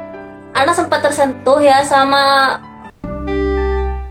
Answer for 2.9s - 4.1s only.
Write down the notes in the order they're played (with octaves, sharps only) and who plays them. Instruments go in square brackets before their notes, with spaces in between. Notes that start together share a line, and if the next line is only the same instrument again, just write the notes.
[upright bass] C2 [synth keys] D4
[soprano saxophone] G4
[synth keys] A5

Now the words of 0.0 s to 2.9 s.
anak sempat tersentuh ya sama